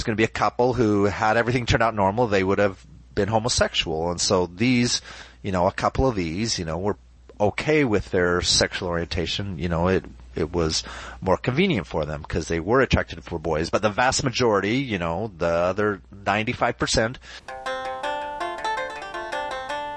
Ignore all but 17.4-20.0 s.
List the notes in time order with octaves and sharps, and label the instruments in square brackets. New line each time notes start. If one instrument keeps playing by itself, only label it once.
[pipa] C3
C3 C4
C3
C3 D4
C3
A3 F4
D3
A4
D3 C5
A4
D3
G4
A3 F4
C3 D4
A3 C4
D3 D4